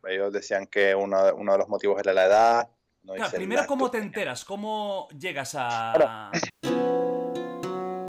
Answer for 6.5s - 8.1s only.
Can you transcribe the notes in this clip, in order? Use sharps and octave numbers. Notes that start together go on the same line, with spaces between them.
F3 B3 C#4 E4
F4
F#3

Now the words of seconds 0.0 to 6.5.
Ellos decían que uno, uno de los motivos era la edad. primero, ¿cómo te enteras? ¿Cómo llegas a...?